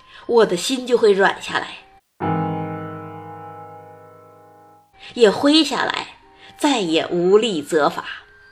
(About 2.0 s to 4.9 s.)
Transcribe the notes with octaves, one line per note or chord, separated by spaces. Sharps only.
G#2 C3 D#3 E3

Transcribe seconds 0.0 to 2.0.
我的心就会软下来，